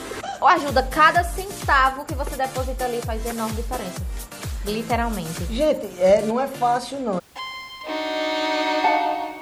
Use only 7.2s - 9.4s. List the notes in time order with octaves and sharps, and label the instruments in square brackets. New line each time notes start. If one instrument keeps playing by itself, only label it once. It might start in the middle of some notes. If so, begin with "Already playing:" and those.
[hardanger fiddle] C6
[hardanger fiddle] D4 F#4 [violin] D#4
[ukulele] F5 F#5 A5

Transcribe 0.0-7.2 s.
ou ajuda, cada centavo que você deposita ali faz enorme diferença. Literalmente. Gente, é, não é fácil não.